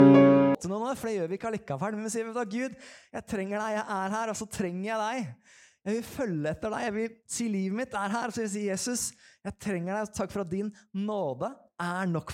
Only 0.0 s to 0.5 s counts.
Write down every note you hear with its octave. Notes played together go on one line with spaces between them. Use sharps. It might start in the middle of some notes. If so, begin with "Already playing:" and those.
Already playing: C#3 G3 C#4
C#5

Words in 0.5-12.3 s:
til noe, for det gjør vi ikke allikevel. Men vi sier du, Gud, jeg trenger deg, jeg er her, og så trenger jeg deg. Jeg vil følge etter deg. Jeg vil si livet mitt er her. Så jeg vil si, Jesus, jeg trenger deg. Takk for at din nåde er nok